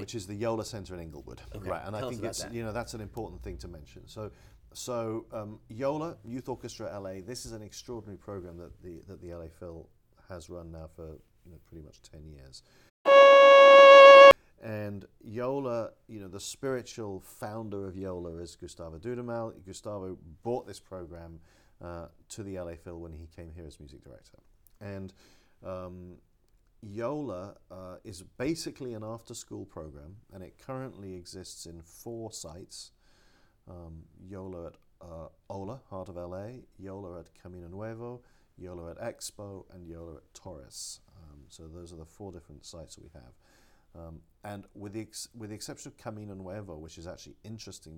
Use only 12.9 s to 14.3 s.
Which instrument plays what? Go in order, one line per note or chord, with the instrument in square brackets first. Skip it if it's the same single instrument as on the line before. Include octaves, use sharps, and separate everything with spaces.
[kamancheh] C#5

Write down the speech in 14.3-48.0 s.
And Yola, you know, the spiritual founder of Yola is Gustavo Dudamel. Gustavo brought this program uh, to the LA Phil when he came here as music director, and um, Yola uh, is basically an after school program, and it currently exists in four sites um, Yola at uh, HOLA, Heart of LA, Yola at Camino Nuevo, Yola at Expo, and Yola at Torres. Um, so those are the four different sites we have. Um, and with the, ex- with the exception of Camino Nuevo, which is actually interesting